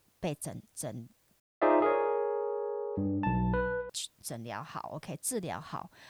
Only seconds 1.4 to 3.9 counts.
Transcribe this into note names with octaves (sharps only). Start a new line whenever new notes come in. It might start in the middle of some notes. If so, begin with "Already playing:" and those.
D#4 F4 G#4 C5 D5 E5
G#4 A#4 C#5
G2
B1 A5
B4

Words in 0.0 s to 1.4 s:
被诊诊